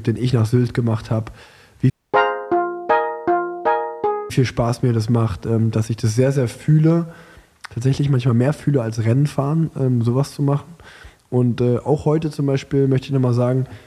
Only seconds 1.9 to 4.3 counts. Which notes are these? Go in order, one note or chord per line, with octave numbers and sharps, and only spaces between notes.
G#4 C5 F5 A#5
F4
A#4 D#5 G#5
F4
A#4 D#5 G#5
G#4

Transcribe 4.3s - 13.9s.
viel Spaß mir das macht, ähm, dass ich das sehr, sehr fühle. Tatsächlich manchmal mehr fühle als Rennfahren, ähm, sowas zu machen. Und äh, auch heute zum Beispiel möchte ich nochmal sagen,